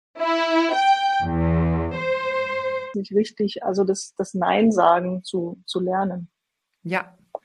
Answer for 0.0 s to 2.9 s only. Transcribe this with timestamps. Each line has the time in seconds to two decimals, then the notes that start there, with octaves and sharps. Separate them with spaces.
0.20 E4
0.73 G5
1.24 E2
1.98 C5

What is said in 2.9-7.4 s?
nicht richtig. Also das, das Nein sagen zu, zu lernen. Ja,